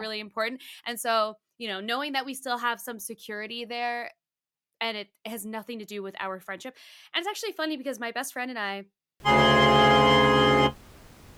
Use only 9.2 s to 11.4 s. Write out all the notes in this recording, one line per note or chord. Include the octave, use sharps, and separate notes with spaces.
D2 C#3 G#4 C6